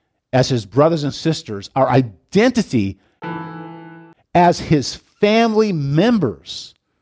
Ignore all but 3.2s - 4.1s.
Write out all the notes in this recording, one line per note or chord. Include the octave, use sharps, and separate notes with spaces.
E3 A4